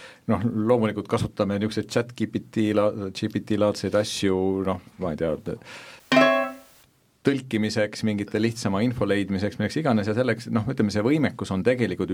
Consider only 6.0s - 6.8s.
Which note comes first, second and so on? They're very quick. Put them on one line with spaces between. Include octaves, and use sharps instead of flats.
C4 E5 C#5